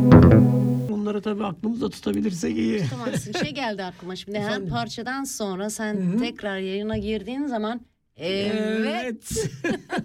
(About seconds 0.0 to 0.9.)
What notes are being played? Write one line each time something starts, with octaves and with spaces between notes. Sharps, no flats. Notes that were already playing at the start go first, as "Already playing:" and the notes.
Already playing: C3 G#3 B3
E2 G#2
F2
A2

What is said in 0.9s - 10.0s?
Onları tabii aklımızda tutabilirsek iyi. Tutamazsın. Şey geldi aklıma şimdi her parçadan sonra sen tekrar yayına girdiğin zaman evet,